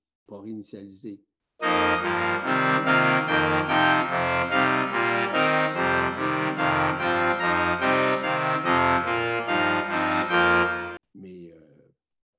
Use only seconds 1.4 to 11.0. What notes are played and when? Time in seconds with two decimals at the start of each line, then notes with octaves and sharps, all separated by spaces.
1.61 F2 F3 A#3 D#4 D#5
2.02 G2 F3 A#3
2.43 C3 D#3 G3 C4
2.84 C3 D#3 A#3 F4 F5
3.27 F2 D#3 A#3 G5
3.67 C3 F3 D#4 G5
4.09 F2 C3 F3 C4
4.50 C3 G3 D#4 F5
4.91 A#2 G3 A#3 F4
5.32 D#3 C4 D#4 A#4
5.74 F2 C3 G3 C5
6.15 C3 D#3 G3
6.57 F2 C3 D#3 F5
6.98 G2 F3 C4 F4 G5
7.39 F2 F3 D#4 A#5
7.80 C3 G3 C4 D#4 G5
8.22 C3 D#3 C4 F5
8.63 F2 C3 F3 D#5
9.05 A#2 A#3 F4
9.47 G2 F3 D#4 F5
9.87 G2 F3 C4 D#4
10.29 F2 F3 A#3 F4 G5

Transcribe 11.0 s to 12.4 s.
mais euh,